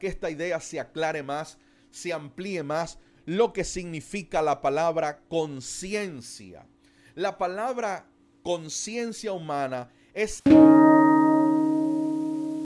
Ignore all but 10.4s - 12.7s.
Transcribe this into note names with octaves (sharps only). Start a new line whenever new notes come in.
C#4 D#4